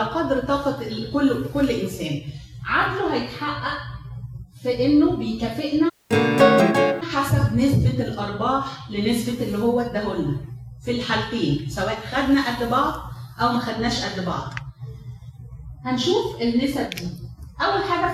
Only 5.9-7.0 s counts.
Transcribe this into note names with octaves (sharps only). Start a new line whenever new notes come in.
B2 D3 A#3
D2 D#3 C#4 C#5 F#5
F3 G#3 E4 G4
D3 F4 C#5 G#5